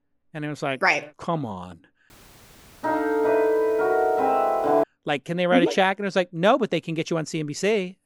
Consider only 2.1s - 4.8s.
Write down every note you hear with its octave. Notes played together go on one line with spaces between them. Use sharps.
D4 D#4 A4 F5
D#4 E4 B4 D5
F#4 A#4
G#3 C4 B4 E5
D3 E3 A5